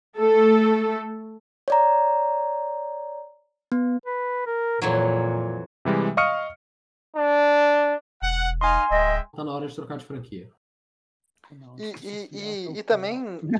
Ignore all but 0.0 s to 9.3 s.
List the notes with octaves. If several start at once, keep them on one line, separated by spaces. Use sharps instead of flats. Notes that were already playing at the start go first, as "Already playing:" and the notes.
A3 A4
C#5 D5 A#5
B3
B4
A#4
F2 A#2 E3 F#3
C3 E3 G3 G#3
D#5 F5 C#6 D#6 F6 C#7
D4
E1 F#5
D#4 D#5 F5 G#5 C6
D1 G#3 D#5 E5 G5